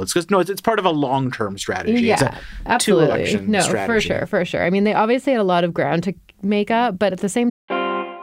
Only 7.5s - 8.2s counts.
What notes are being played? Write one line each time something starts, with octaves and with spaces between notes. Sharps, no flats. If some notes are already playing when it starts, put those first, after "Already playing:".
G3 C4 F4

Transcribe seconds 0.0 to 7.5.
It's just, no, it's, it's part of a long term strategy. Yeah, absolutely. no, strategy. for sure for sure. I mean, they obviously had a lot of ground to make up, but at the same